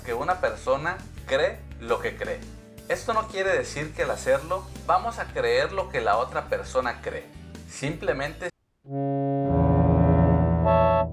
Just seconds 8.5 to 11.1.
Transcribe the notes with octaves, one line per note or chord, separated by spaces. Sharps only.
C#3
A#1 E2
C#5 E5 A5